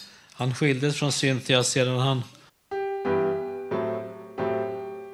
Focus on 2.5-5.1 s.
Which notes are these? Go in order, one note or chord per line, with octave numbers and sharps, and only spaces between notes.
G4
G2 E3 B3 G4
A2 F#3 A3 C4
A2 F#3 A3 C4 G4